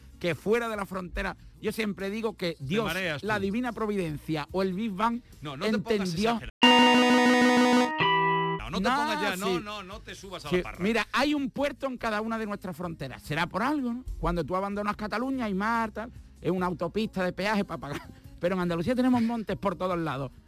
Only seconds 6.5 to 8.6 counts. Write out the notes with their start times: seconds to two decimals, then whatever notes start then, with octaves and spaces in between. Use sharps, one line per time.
6.63 B3 D#4 A#5
8.00 E3 G4 B5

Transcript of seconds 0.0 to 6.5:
que fuera de la frontera, yo siempre digo que Dios, la divina providencia o el Big Bang No, no te pongas entendió-.